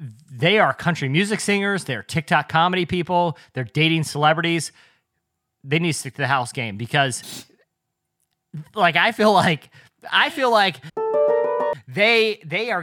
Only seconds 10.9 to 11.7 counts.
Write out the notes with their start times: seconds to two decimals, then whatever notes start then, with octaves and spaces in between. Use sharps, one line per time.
10.97 A4
11.14 D5
11.28 A#4 A#5
11.44 B4
11.60 D5 A#5 C#6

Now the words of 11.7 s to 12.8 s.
they they are